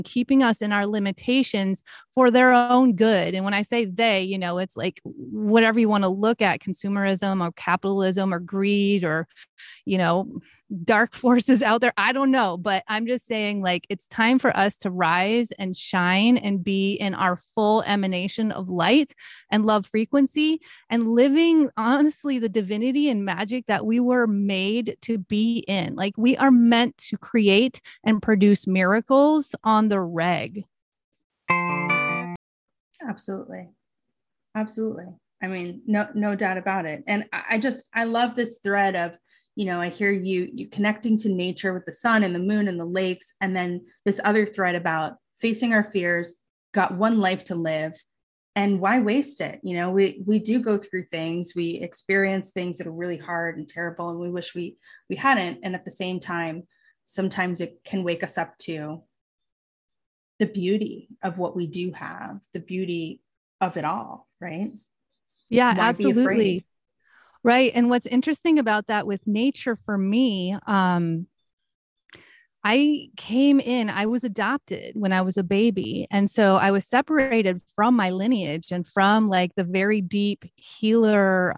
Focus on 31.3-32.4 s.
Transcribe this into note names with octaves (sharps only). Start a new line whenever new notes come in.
F3 C5
D3
B3 D5
F3